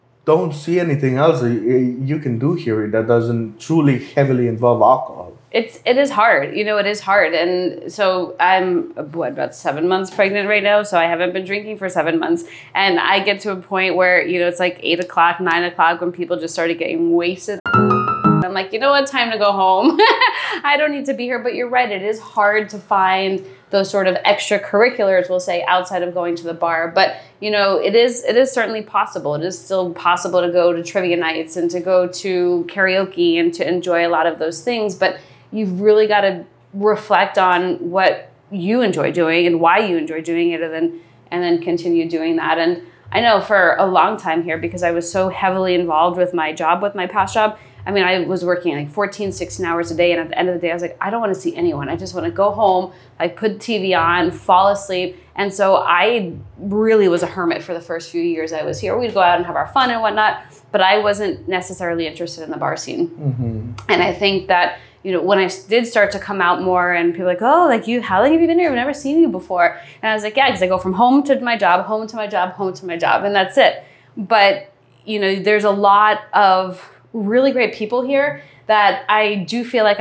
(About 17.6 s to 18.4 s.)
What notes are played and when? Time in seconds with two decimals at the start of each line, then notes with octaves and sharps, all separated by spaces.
17.66 F6
17.74 B2 G#3 E6
17.90 D#6
18.08 E6
18.24 D#3 G#3 E6